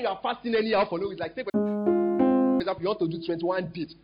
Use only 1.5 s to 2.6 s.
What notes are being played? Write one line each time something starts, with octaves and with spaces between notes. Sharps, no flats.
G#3
F4
C4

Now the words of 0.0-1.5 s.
you are fasting anyhow for no reason. Like, say, for